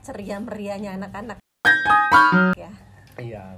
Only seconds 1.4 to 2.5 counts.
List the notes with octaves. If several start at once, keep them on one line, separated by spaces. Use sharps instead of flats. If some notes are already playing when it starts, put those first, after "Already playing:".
G6 G#6 A#6
G#5 D#6
B5 C#6 F6 G6
F#3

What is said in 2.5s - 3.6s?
ya. iya